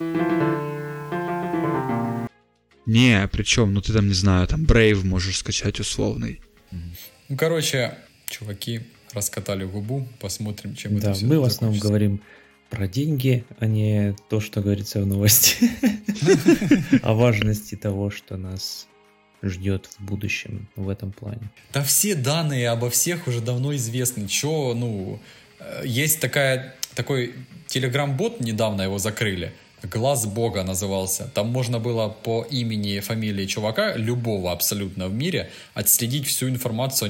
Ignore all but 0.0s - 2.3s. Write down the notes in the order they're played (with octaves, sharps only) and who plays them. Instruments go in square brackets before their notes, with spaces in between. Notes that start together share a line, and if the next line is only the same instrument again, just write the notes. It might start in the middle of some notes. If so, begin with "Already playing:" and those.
Already playing: [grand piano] E3
E3
F3
E3
D3
F3
F3
F3
E3
D3
C3
A#2
A#2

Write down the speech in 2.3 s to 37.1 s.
не, причем, ну ты там, не знаю, там Brave можешь скачать условный. Ну, короче, чуваки раскатали губу, посмотрим, чем это Да, всё мы в основном говорим про деньги, а не то, что говорится в новости. О важности того, что нас ждет в будущем в этом плане. Да все данные обо всех уже давно известны. Че, ну, э, есть такая, такой телеграм-бот, недавно его закрыли, Глаз Бога назывался. Там можно было по имени, фамилии чувака, любого абсолютно в мире, отследить всю информацию о